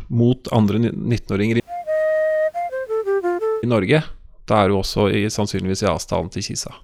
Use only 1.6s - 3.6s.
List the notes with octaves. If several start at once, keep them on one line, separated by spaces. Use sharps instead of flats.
F5
D#5
F5
C5
A4
G4
F4
A4